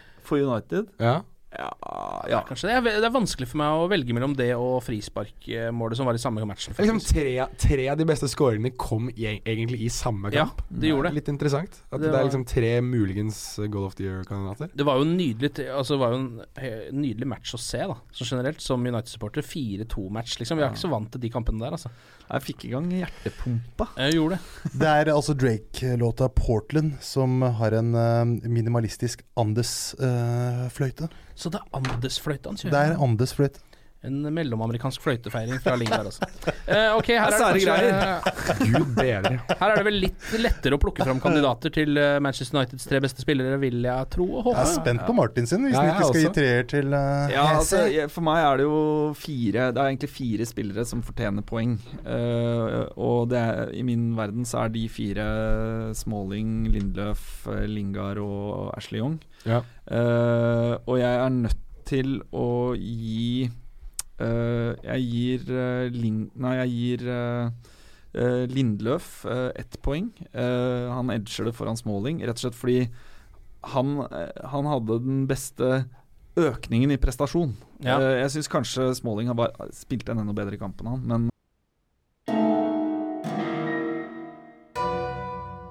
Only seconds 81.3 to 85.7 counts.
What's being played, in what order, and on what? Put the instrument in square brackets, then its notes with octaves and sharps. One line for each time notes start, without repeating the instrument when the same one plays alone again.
[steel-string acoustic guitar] G#3 E5 F5 [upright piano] A3 [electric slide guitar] D#4 F#4
[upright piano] F#5
[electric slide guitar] D#3 F3 G#3 [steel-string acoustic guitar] A#3 D#4 F#4
[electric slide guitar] E4 D#5 F5
[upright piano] A#6
[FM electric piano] C2 F#2 F3 [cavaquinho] B4 D5 F#5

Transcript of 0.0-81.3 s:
For United? Ja. Ja, Ja, ja. kanskje det. er, det er vanskelig for meg å velge mellom det og frisparkmålet som var i samme matchen. Liksom tre, tre av de beste skåringene kom i, egentlig i samme Ja, kamp. det gjorde det. Litt interessant. At Det det, er liksom tre muligens Goal of the Year-kandidater. Det var jo en nydelig, altså var jo en nydelig match å se, da. Så generelt, som United-supporter. 4-2-match, liksom. Vi er ikke så vant til de kampene der, altså. Jeg fikk i gang hjertepumpa. Jeg gjorde det. Det er altså Drake-låta 'Portland' som har en uh, minimalistisk Andes-fløyte. Så det er andesfløyta han kjører? det er Andes-fløyte. En mellomamerikansk fløytefeiring fra Lingard, altså. Eh, ok, her er, det kanskje, Gud bedre. her er det vel litt lettere å plukke fram kandidater til eh, Manchester Uniteds tre beste spillere, vil jeg tro og håpe. Jeg er spent på Martin sin, hvis Ja, han ikke skal gi treer til uh, Ja, altså, jeg- For meg er det jo fire Det er egentlig fire spillere som fortjener poeng. Uh, og det er, i min verden så er de fire Smalling, Lindløf, Lingard og Ashley Young. Ja. Uh, og jeg er nødt til å gi eh, Jeg gir uh, Ling... Nei, jeg gir uh, eh, Lindløf uh, ett poeng. Eh, han edger det foran Smalling, rett og slett fordi han, eh, han hadde den beste økningen i prestasjon. Ja. Eh, jeg syns kanskje Smalling har bare spilt en enda bedre kamp enn han, men